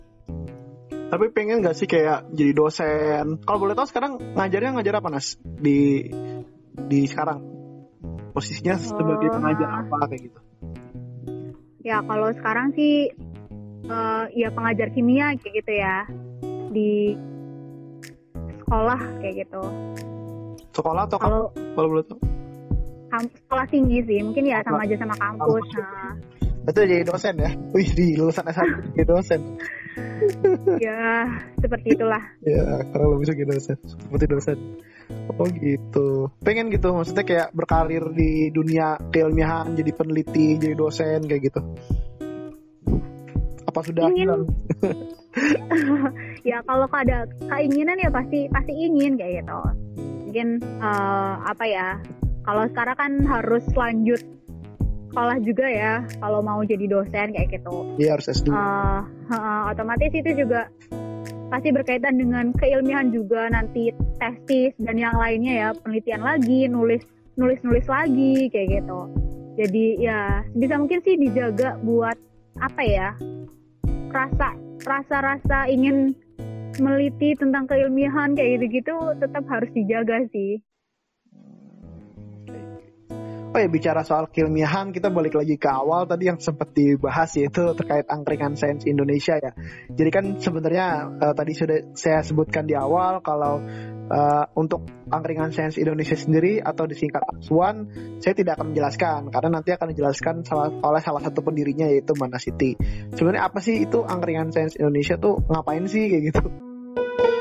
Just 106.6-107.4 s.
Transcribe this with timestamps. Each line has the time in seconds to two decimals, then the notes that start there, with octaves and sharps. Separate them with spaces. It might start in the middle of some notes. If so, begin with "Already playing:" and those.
Already playing: B3
106.97 B4
107.19 B4
107.24 A#4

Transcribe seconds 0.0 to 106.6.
Tapi pengen gak sih kayak jadi dosen? Kalau boleh tahu sekarang ngajarnya ngajar apa nas? Di di sekarang? Posisinya sebagai Oh. pengajar apa kayak gitu? Ya kalau sekarang sih eh, ya pengajar kimia kayak gitu ya. Di sekolah kayak gitu. Sekolah atau kalau boleh tahu. Sekolah tinggi sih. Mungkin ya sama aja sama kampus. Nah, itu jadi dosen ya? Wih di lulusan S1 jadi dosen. Ya seperti itulah. Ya kalau lebih jadi dosen seperti dosen. Oh gitu. Pengen gitu maksudnya kayak berkarir di dunia keilmiahan jadi peneliti jadi dosen kayak gitu. Apa sudah? Ingin. ya kalau ada keinginan ya pasti pasti ingin kayak gitu. Mungkin eh, apa ya kalau sekarang kan harus lanjut sekolah juga ya kalau mau jadi dosen kayak gitu. Iya harus S2 Eh, eh, otomatis itu juga pasti berkaitan dengan keilmiahan juga nanti tesis dan yang lainnya ya penelitian lagi nulis nulis nulis lagi kayak gitu. Jadi ya bisa mungkin sih dijaga buat apa ya rasa rasa rasa ingin meliti tentang keilmiahan kayak gitu gitu tetap harus dijaga sih Oh ya bicara soal keilmiahan kita balik lagi ke awal tadi yang sempat dibahas yaitu terkait angkringan sains Indonesia ya. Jadi kan sebenarnya eh, tadi sudah saya sebutkan di awal kalau eh, untuk angkringan sains Indonesia sendiri atau disingkat ASWAN saya tidak akan menjelaskan karena nanti akan dijelaskan salah, oleh salah satu pendirinya yaitu Mana City. Sebenarnya apa sih itu angkringan sains Indonesia tuh ngapain sih kayak gitu